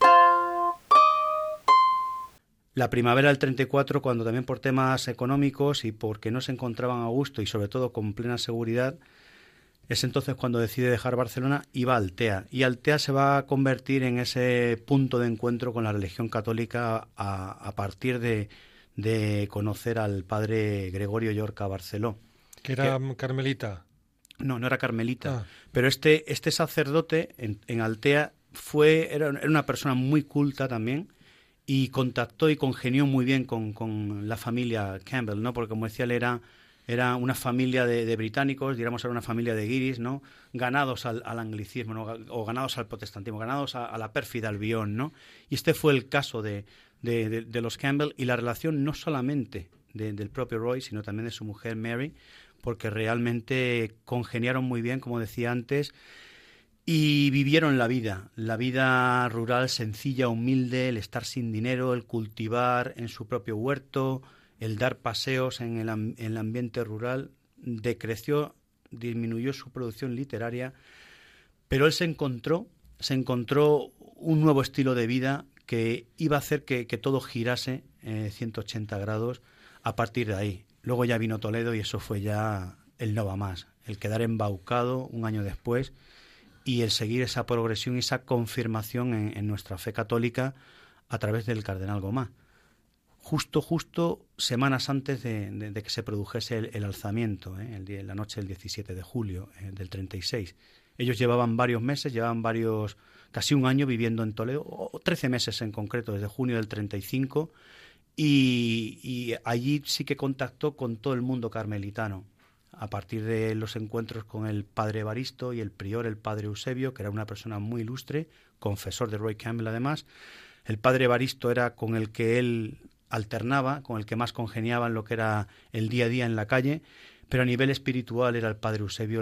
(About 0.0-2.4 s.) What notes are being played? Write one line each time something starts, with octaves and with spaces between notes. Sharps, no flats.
F4 C5
D#5 D6
C6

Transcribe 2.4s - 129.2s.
la primavera del 34, cuando también por temas económicos y porque no se encontraban a gusto y sobre todo con plena seguridad, es entonces cuando decide dejar Barcelona y va a Altea. Y Altea se va a convertir en ese punto de encuentro con la religión católica a, partir de, conocer al padre Gregorio Llorca Barceló. Que era carmelita. No, no era carmelita. Ah. Pero este, este sacerdote en, en Altea fue, era, era una persona muy culta también y contactó y congenió muy bien con, con, la familia Campbell, ¿no? Porque como decía él era, era una familia de, británicos, diríamos era una familia de guiris, ¿no? Ganados al, anglicismo, ¿no? O ganados al protestantismo, ganados a, la pérfida albión, ¿no? Y este fue el caso de, de, de los Campbell y la relación no solamente del propio Roy, sino también de su mujer Mary, porque realmente congeniaron muy bien, como decía antes, y vivieron la vida, la vida rural sencilla, humilde, el estar sin dinero, el cultivar en su propio huerto, el dar paseos en el, en el ambiente rural, decreció, disminuyó su producción literaria, pero él se encontró, se encontró un nuevo estilo de vida que iba a hacer que, todo girase eh, 180 grados a partir de ahí. Luego ya vino Toledo y eso fue ya el no va más, el quedar embaucado un año después y el seguir esa progresión y esa confirmación en, nuestra fe católica a través del cardenal Gomá. Justo, justo semanas antes de, que se produjese el, alzamiento, ¿eh? el día, la noche del 17 de julio eh, del 36. Ellos llevaban varios meses, llevaban varios, casi un año viviendo en Toledo, o 13 meses en concreto, desde junio del 35, y, y allí sí que contactó con todo el mundo carmelitano a partir de los encuentros con el padre Evaristo y el prior, el padre Eusebio, que era una persona muy ilustre, confesor de Roy Campbell además. El padre Evaristo era con el que él alternaba, con el que más congeniaba en lo que era el día a día en la calle, pero a nivel espiritual era el padre Eusebio